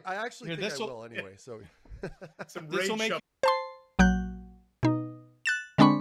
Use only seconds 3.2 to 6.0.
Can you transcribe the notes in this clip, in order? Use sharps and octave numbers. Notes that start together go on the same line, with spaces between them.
C5 A5 C6
A#1 F#3 F#6 G6
B2 D#4
F#6 A6 E7
D3 G#3 C4 D4 B5 C#6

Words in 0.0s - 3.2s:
I actually Here, think I will anyway. So this will make shoveling.